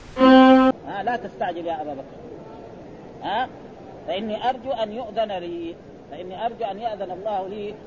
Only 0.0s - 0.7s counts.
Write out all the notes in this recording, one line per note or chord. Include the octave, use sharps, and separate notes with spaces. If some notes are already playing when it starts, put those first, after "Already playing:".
C4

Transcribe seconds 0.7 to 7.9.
ها لا تستعجل يا أبا بكر. ها فإني أرجو أن يؤذن لي. فإني أرجو أن يأذن الله لي